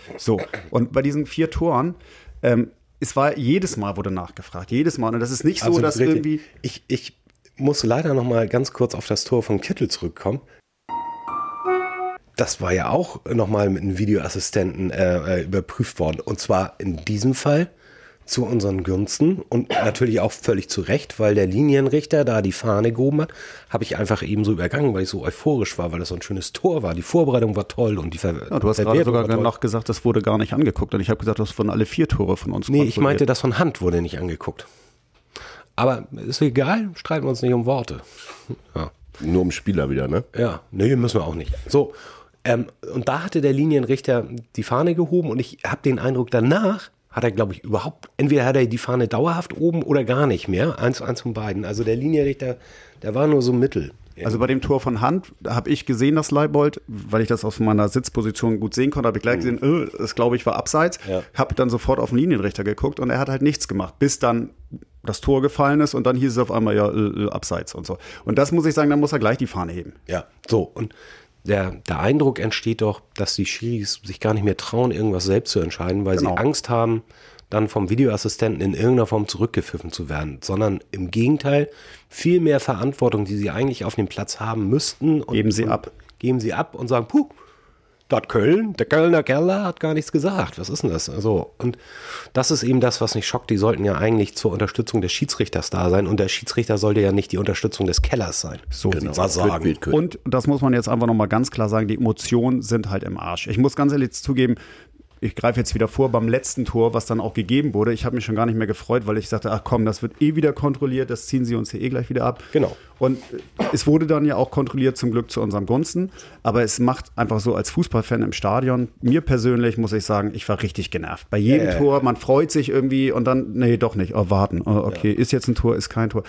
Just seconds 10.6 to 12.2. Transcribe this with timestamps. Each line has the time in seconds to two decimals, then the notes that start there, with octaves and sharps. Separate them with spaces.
10.89 A#5
11.28 D6
11.65 F#4 D#6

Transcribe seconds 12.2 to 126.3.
Das war ja auch noch mal mit einem Videoassistenten äh, äh, überprüft worden. Und zwar in diesem Fall zu unseren Gunsten und natürlich auch völlig zu Recht, weil der Linienrichter da die Fahne gehoben hat, habe ich einfach eben so übergangen, weil ich so euphorisch war, weil das so ein schönes Tor war. Die Vorbereitung war toll und die Ver Ja, du hast gerade sogar noch gesagt, das wurde gar nicht angeguckt. Und ich habe gesagt, das wurden alle vier Tore von uns Nee, ich meinte, das von Hand wurde nicht angeguckt. Aber ist egal, streiten wir uns nicht um Worte. Ja. Nur um Spieler wieder, ne? Ja, nee, müssen wir auch nicht. So, ähm, und da hatte der Linienrichter die Fahne gehoben und ich habe den Eindruck, danach hat er, glaube ich, überhaupt, entweder hat er die Fahne dauerhaft oben oder gar nicht mehr. Eins, eins von beiden. Also der Linienrichter, der war nur so mittel. Also bei dem Tor von Hand habe ich gesehen, dass Leibold, weil ich das aus meiner Sitzposition gut sehen konnte, habe ich gleich gesehen, äh, das glaube ich war abseits. Ja. Habe dann sofort auf den Linienrichter geguckt und er hat halt nichts gemacht, bis dann das Tor gefallen ist und dann hieß es auf einmal ja äh, äh, abseits und so. Und das muss ich sagen, dann muss er gleich die Fahne heben. Ja, so. Und der, der Eindruck entsteht doch, dass die Schiris sich gar nicht mehr trauen, irgendwas selbst zu entscheiden, weil Genau. sie Angst haben, dann vom Videoassistenten in irgendeiner Form zurückgepfiffen zu werden, sondern im Gegenteil viel mehr Verantwortung, die sie eigentlich auf dem Platz haben müssten. Und, Geben sie und ab. Geben sie ab und sagen, puh, dort Köln, der Kölner Keller hat gar nichts gesagt. Was ist denn das? Also, und das ist eben das, was mich schockt. Die sollten ja eigentlich zur Unterstützung des Schiedsrichters da sein und der Schiedsrichter sollte ja nicht die Unterstützung des Kellers sein. So Genau, mal sagen. Bild, Bild. Und das muss man jetzt einfach nochmal ganz klar sagen, die Emotionen sind halt im Arsch. Ich muss ganz ehrlich zugeben, ich greife jetzt wieder vor beim letzten Tor, was dann auch gegeben wurde. Ich habe mich schon gar nicht mehr gefreut, weil ich sagte, ach komm, das wird eh wieder kontrolliert, das ziehen sie uns hier eh gleich wieder ab. Genau. Und äh, es wurde dann ja auch kontrolliert, zum Glück zu unserem Gunsten. Aber es macht einfach so als Fußballfan im Stadion, mir persönlich muss ich sagen, ich war richtig genervt. Bei jedem Ja, ja. Tor, man freut sich irgendwie und dann, nee, doch nicht. Oh, warten. Oh, okay, ist jetzt ein Tor, ist kein Tor.